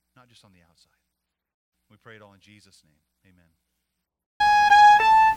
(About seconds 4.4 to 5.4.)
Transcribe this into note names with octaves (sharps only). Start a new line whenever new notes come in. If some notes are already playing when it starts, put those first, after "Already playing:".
Already playing: G#5
G#5
A5